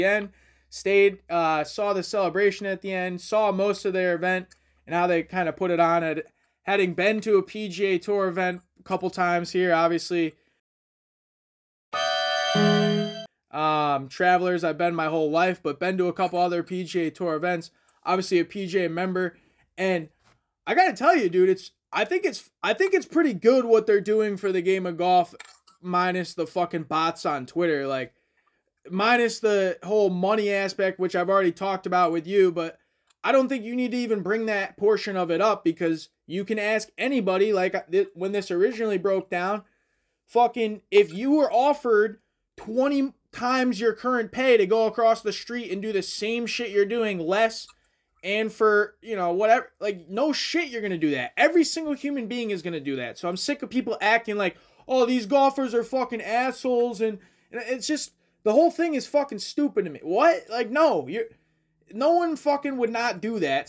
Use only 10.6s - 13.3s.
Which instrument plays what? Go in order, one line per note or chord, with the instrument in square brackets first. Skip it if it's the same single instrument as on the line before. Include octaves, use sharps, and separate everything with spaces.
[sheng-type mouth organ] D5 F#5 [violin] E5 G6 [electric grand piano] D#6
[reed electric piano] E3 [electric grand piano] G#3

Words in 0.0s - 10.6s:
end, stayed, uh, saw the celebration at the end, saw most of their event and how they kind of put it on. At, having been to a PGA Tour event a couple times here, obviously,